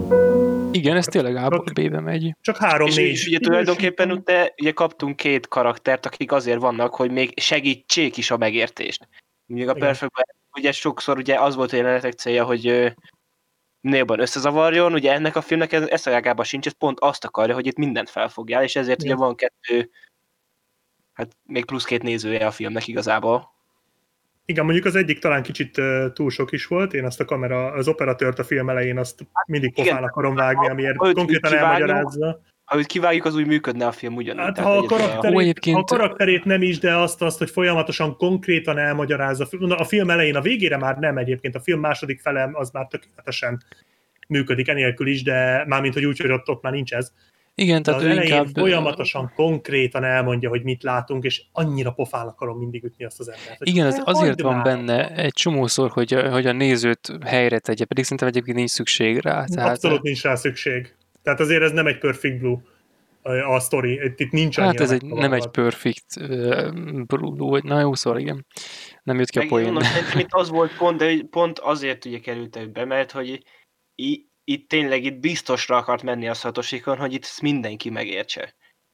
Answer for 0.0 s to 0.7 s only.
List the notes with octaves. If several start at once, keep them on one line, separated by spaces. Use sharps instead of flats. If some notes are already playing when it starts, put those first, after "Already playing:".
Already playing: F#2 A#3
B4
B3